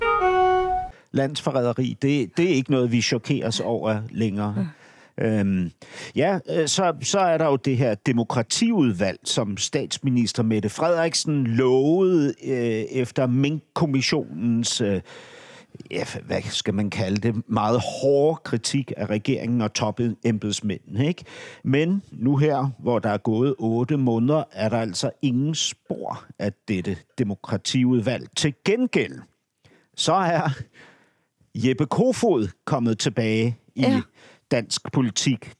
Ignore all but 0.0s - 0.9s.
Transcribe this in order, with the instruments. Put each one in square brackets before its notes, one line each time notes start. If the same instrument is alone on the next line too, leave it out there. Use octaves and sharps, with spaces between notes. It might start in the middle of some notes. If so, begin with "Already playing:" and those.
[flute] G#4 [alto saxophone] A#4
[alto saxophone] F#4 [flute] F#5